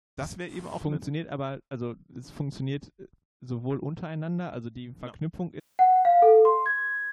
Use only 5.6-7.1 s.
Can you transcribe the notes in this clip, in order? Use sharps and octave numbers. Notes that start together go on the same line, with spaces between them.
F#5
F5
A4
C6
G#6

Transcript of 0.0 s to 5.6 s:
das wäre eben auch. Funktioniert aber, also es funktioniert äh, sowohl untereinander, also die Verknüpfung ja.